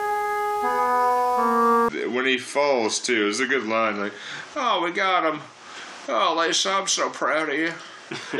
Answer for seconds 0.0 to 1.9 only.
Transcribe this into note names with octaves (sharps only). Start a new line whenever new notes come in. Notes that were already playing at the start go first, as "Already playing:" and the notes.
Already playing: G#4
B3
A#3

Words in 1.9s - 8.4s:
when he falls too is a good line like, "Oh, we got him! Oh, Lisa, I'm so proud of you.